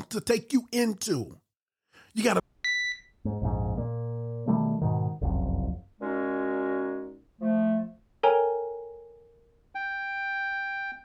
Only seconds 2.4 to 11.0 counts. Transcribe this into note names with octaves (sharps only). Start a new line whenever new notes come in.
B6
G#2
A#1 F2 G#2
A#2
B2 D#3 G3 A3
G#2 B2 D#3
F#1 C2 F2
A#2 G#3 C#4 D#4 F#4
F3 A3
A4 A#4 C#5 G5 G#5 A#5
G5